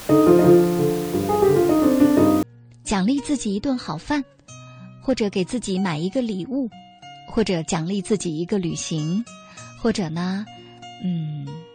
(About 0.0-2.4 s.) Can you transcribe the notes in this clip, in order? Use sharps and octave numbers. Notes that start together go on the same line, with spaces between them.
D3 D#4
F3 F4
D#4
D3 F3 F4
D3
G2
G#4
G4
D3
F4
D#4
C4 D4
D4
G2 D#4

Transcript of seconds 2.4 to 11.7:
奖励自己一顿好饭，或者给自己买一个礼物，或者奖励自己一个旅行，或者呢，嗯，